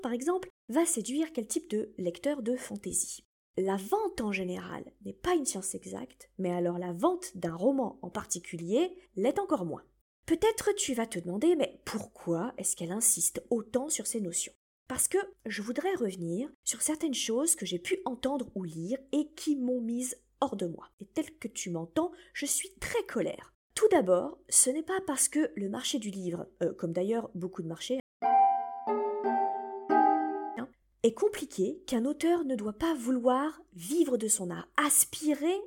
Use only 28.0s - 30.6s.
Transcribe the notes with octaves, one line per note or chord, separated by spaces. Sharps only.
F5 G5 B5
G#4 D5 A5
G4 E5 A5
D#4 G4 E5 G#5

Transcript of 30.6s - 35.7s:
hein, est compliqué qu'un auteur ne doit pas vouloir vivre de son art, aspirer